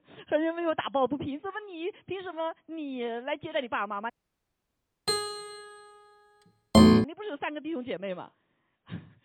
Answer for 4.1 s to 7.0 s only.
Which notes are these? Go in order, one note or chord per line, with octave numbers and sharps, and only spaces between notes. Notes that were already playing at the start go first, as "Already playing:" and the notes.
G#4
B1 E2 A2 C6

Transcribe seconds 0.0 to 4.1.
还有没有打抱不平？什么你凭什么你来接待你爸爸妈妈？